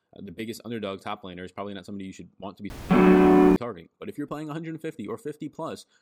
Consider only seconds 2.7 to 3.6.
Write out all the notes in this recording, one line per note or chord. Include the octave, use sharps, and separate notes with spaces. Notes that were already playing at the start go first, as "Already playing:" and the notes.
F#3 A3 B3 D4 F#4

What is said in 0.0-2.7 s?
uh, the biggest underdog top laner is probably not somebody you should want to be